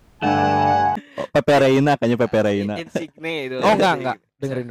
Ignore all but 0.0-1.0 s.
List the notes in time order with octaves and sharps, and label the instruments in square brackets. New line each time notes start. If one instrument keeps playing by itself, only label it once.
[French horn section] G2 [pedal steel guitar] D3 A3 [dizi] F#5 [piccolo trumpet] G#5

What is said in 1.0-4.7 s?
Oh, Pepe Reina kayaknya Pepe Reina. Insigne itu. Oh enggak enggak, dengerin